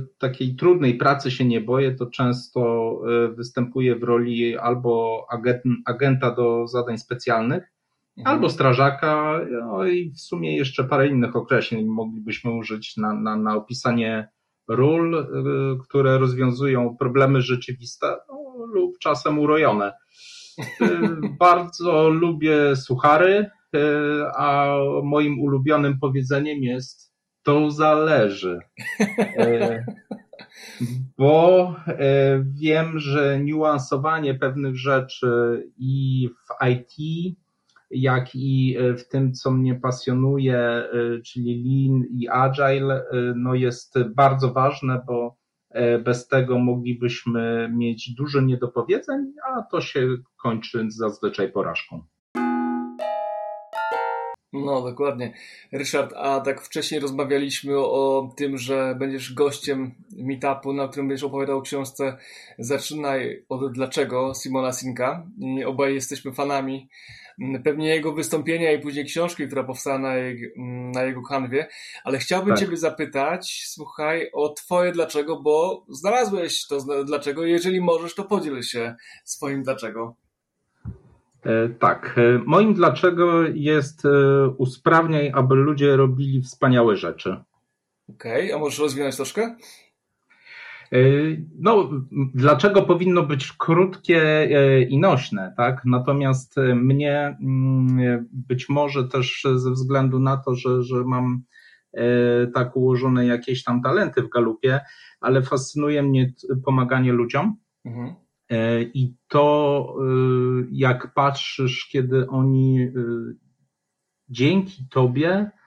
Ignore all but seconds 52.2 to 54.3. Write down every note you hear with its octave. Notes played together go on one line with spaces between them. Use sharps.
B3 E4 F#4 G#5 D#6 F#6
D#5 E5 G#5
E5 A5 F6
A#4 C5 G5 A#5